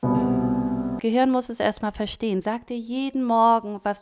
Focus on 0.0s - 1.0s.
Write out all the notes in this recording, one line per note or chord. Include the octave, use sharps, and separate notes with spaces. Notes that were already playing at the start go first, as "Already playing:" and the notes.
C2 B2 G3 B3